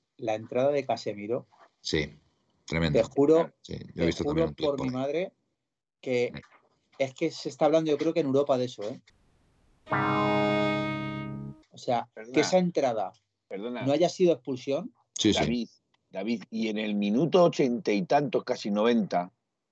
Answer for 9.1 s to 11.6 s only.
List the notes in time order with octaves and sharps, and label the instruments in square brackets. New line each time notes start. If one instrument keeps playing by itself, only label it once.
[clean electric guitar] C#2 [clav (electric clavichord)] G#2 C3 G3 [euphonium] G#3 [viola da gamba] D#4